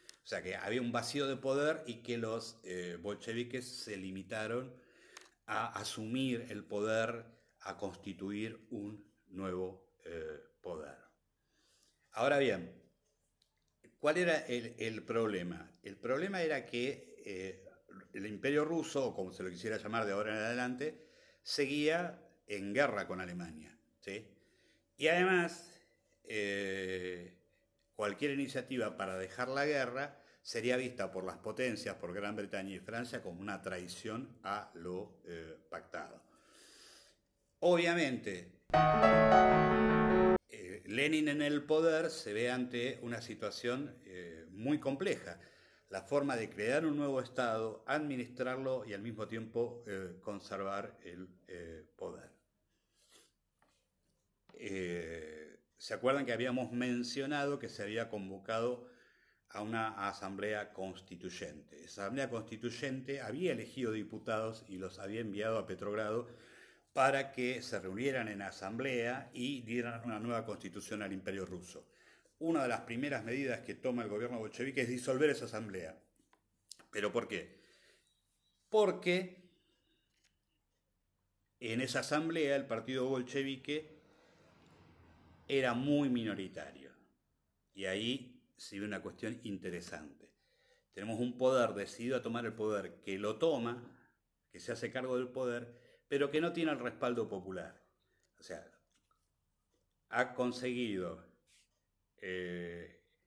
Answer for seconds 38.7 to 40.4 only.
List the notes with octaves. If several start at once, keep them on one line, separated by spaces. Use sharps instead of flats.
D#3 D#5 F#5
A3
C#5 E5
D#3
F#3 D#5 F#5
D#3
A3
D#3
F#3